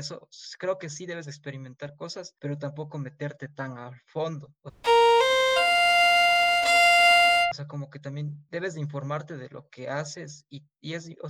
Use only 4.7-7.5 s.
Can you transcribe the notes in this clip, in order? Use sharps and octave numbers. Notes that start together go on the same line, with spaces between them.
A#4
C5
F5
F5